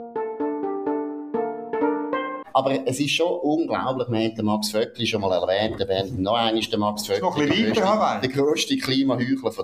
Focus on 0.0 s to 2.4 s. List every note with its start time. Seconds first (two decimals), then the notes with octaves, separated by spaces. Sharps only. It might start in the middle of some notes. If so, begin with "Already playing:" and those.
Already playing: A#3
0.16 A4
0.40 D4 A4
0.63 G4
0.86 D4 A4
1.34 A#3 A4
1.73 A4
1.81 D4 A#4
2.13 C5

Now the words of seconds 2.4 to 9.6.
aber es ist schon unglaublich. Wir haben den Max Vöckli schon mal erwähnt. Wir haben noch einmal den Max Vöckli. Noch ein bisschen weiter, der grösste Klimaheuchler